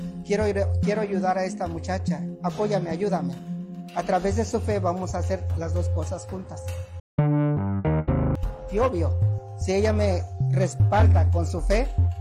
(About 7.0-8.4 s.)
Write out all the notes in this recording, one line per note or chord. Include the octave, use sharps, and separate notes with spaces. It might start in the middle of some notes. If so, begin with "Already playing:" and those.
D3 D4
G2
D#2 D#3
G#1 D#2 C3